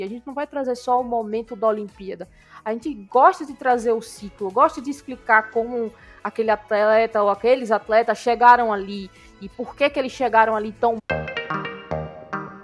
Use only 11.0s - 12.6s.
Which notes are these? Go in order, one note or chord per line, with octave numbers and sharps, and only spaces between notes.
D#2 C5
C5
A#4
D#3 G3
A#4
D#2
D#3 G3